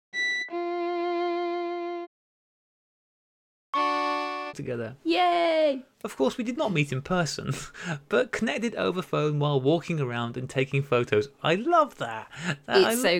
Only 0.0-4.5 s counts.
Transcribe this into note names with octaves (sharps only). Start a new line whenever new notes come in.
B6
F4
D4 F#4 C#6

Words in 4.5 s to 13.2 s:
together. Yay! Of course, we did not meet in person, but connected over phone while walking around and taking photos. I love that. That- I It's so